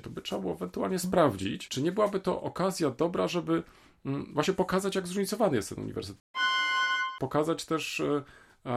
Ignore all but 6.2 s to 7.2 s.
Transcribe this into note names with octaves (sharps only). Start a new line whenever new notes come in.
C6 F#6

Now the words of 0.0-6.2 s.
To by trzeba było ewentualnie sprawdzić, czy nie byłaby to okazja dobra, żeby mm, właśnie pokazać, jak zróżnicowany jest ten uniwersytet.